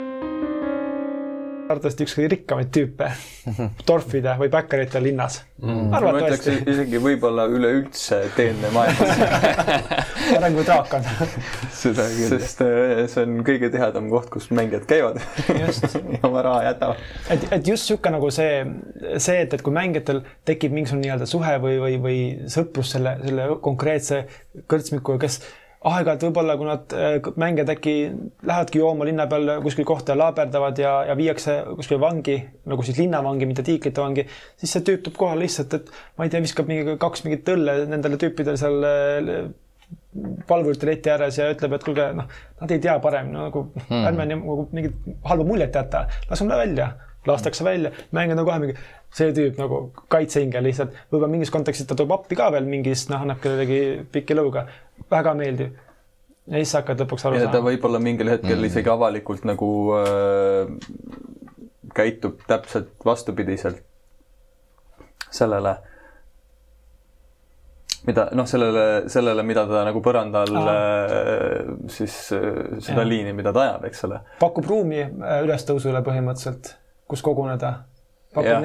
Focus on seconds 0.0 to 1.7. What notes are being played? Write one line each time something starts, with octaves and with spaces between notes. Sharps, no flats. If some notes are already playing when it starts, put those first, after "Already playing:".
Already playing: C4
D#4
D4
C#4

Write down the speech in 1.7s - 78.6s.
arvatavasti üks kõige rikkamaid tüüpe torfide või bäkkarite linnas mm.. ma ütleks arvatavasti, isegi võib-olla üleüldse teene maailmas, parem kui draak on. seda küll. sest äh, see on kõige tihedam koht, kus mängijad käivad Just. ja oma raha jätavad. et, et just sihuke nagu see, see, et, et kui mängijatel tekib mingisugune nii-öelda suhe või, või, või sõprus selle, selle konkreetse kõrtsmikuga, kes aeg-ajalt võib-olla, kui nad äh, mängijad äkki lähevadki jooma linna peal kuskil kohta ja laaberdavad ja, ja viiakse kuskile vangi nagu siis linnavangi, mitte tiiklite vangi, siis see tüüp tuleb kohale lihtsalt, et ma ei tea, viskab mingi kaks mingit õlle nendele tüüpidele seal äh, valvurite leti ääres ja ütleb, et kuulge, noh, nad ei tea paremini no,, nagu hmm. ärme nagu mingit halba muljet jäta, laseme ta välja, lastakse välja, mängijad on kohe mingi, see tüüp nagu kaitseingel lihtsalt, võib-olla mingis kontekstis ta tuleb appi ka veel mingis, noh, annab kellelegi piki lõuga, väga meeldiv. ja siis sa hakkad lõpuks aru ja ta saama. võib-olla mingil hetkel mm. isegi avalikult nagu äh, käitub täpselt vastupidiselt sellele mida noh, sellele, sellele, mida ta nagu põrandal äh, siis äh, seda Jah. liini, mida ta ajab, eks ole. pakub ruumi äh, ülestõusule põhimõtteliselt, kus koguneda. Pakub